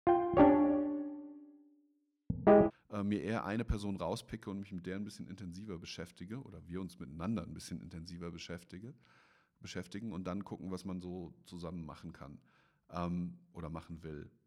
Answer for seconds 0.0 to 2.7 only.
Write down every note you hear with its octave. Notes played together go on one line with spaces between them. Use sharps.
F4 G5
C#4 D4 G4 C#5
G#3 E4 G4 D#5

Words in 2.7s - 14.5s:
äh, mir eher eine Person rauspicke und mich mit der ein bisschen intensiver beschäftige oder wir uns miteinander ein bisschen intensiver beschäftige, beschäftigen und dann gucken, was man so zusammen machen kann ähm, oder machen will.